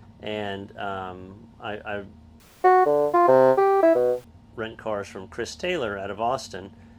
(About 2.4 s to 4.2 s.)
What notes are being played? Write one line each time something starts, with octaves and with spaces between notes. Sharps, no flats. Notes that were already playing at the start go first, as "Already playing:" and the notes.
F#4
D3
F4
C3
G4
E4
B2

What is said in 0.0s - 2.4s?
and um, I, I